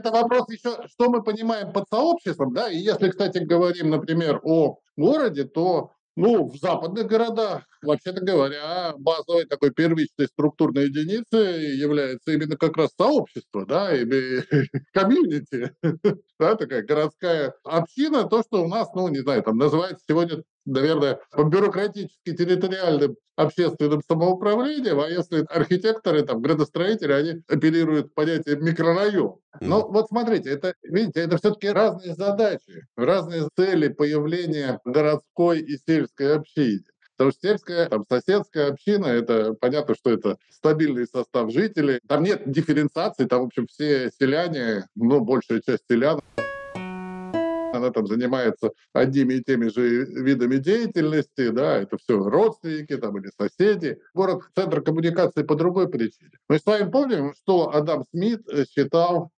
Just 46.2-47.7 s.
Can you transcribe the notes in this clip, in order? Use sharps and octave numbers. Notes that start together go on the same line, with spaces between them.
C#5
F#3
E4